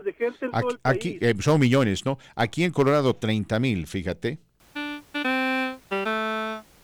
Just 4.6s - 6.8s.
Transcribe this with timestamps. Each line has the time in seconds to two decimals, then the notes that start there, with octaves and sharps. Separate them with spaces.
4.76 D4
5.15 D4
5.24 C4
5.91 G3
6.05 A3